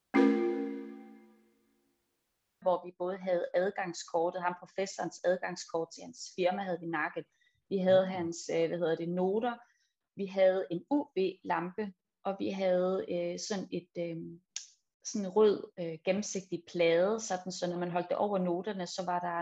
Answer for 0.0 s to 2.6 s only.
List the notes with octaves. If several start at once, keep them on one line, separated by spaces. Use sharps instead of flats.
A3 C#4 F4 A#4 B4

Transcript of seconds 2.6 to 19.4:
hvor vi både havde adgangskortet, ham professorens adgangskort til hans firma havde vi nakket. Vi havde hans, øh, hvad hedder det, noter. Vi havde en UV-lampe, og vi havde øh, sådan et, øh, sådan en rød øh, gennemsigtig plade, sådan, så når man holdt det over noterne, så var der